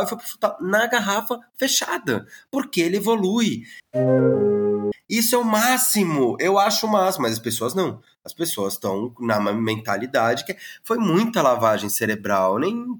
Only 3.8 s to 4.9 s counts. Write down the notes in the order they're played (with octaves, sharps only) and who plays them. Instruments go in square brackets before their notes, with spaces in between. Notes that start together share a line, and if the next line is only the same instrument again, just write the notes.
[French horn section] C3 [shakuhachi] D#5
[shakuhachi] C5
A#4
[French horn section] G#2 [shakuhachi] G#4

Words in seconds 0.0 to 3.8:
e foi para frutado na garrafa fechada, porque ele evolui.